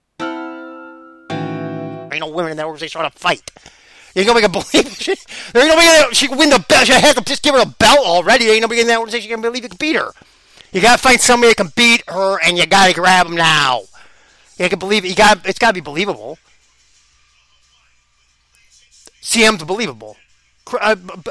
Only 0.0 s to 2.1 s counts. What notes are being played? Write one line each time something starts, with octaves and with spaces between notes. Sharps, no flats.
C4 E4 F#5 G5 A5 E6 F6
A2 D#3 E3 C#4 F#4 F5 G5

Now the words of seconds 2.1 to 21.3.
There ain't no women in that organization want to fight. You ain't gonna believe she, there ain't nobody that she can win the belt. She has to just give her a belt already. There ain't nobody in that organization can believe you can beat her. You gotta find somebody that can beat her, and you gotta grab them now. You can believe it. You got. It's gotta be believable. CM's believable. Uh,